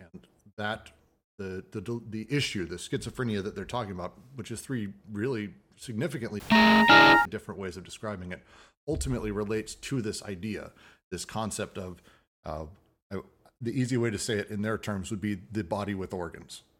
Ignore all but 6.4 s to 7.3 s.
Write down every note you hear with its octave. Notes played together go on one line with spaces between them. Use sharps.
A3 G#4 A#5
D4 E4 G#4 G#5 F6 A#6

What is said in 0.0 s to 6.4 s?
And that the, the the issue, the schizophrenia that they're talking about, which is three really significantly